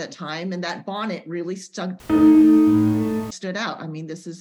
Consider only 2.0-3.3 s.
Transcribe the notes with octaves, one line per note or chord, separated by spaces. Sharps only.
A3 D#4
A3
A2
A3